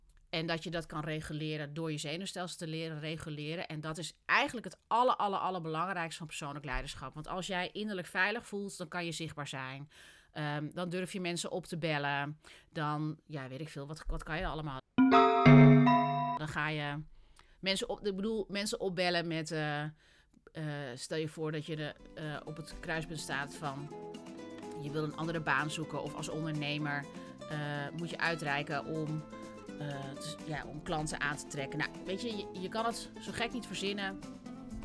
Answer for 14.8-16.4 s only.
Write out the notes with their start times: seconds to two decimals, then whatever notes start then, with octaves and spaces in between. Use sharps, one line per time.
14.98 C4
15.12 G4 A4 F5 A#5 D#6 E6
15.45 D3 B3 G#4 E5 C7
15.86 F5 B5